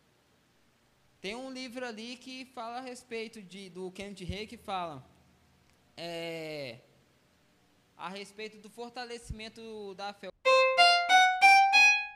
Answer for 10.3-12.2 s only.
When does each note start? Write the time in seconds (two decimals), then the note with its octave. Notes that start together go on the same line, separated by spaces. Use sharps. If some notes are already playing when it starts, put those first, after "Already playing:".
10.46 C5
10.78 F5
11.09 F#5
11.42 G5
11.73 G#5